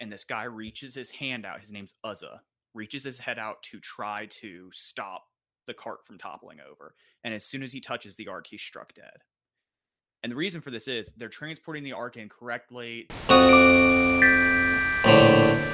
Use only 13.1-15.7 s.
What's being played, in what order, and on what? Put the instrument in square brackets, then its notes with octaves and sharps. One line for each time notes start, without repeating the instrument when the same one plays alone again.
[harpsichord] F2 F#4 D#6
[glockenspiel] D6 D7
G6 A6 B6
[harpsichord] A#1 A2 D3